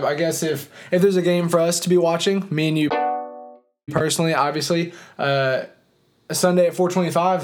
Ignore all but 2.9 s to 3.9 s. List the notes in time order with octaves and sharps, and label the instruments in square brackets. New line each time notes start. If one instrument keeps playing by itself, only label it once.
[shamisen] B3 D4 F#4